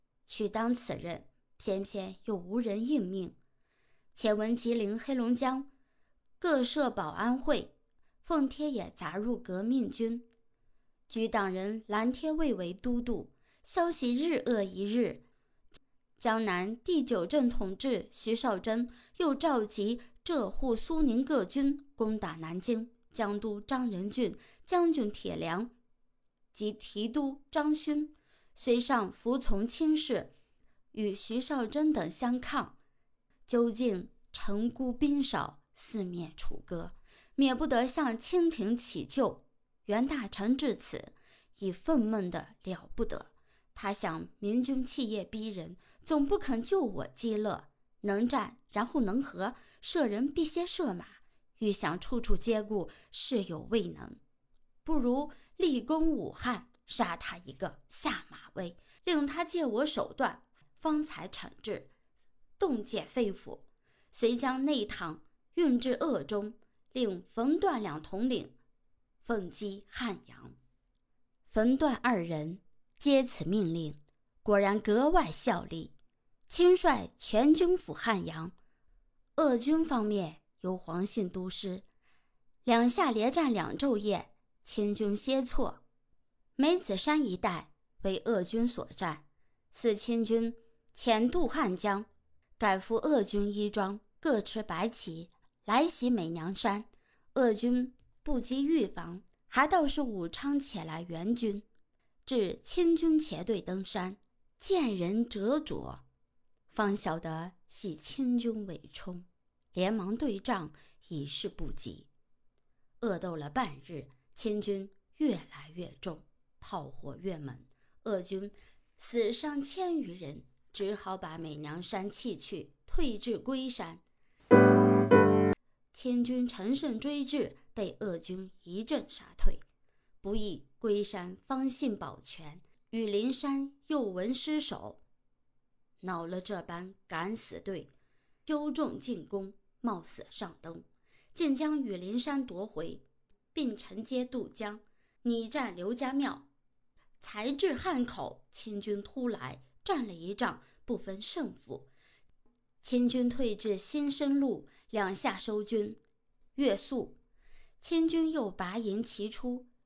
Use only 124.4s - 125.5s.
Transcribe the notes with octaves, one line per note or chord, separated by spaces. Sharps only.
A2 G3 B3 D4 B4
G2 D3 A3 B4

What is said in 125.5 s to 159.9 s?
清军乘胜追至，被鄂军一阵杀退，不意龟山方信保全。羽林山又闻失守，恼了这般敢死队，纠众进攻，冒死上登，竟将羽林山夺回，并承接渡江，拟占刘家庙。才至汉口，清军突来，战了一仗，不分胜负。清军退至新生路，两下收军。月宿，清军又拔营齐出，